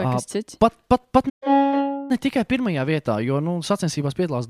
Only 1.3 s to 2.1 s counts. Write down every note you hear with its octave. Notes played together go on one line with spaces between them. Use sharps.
C#4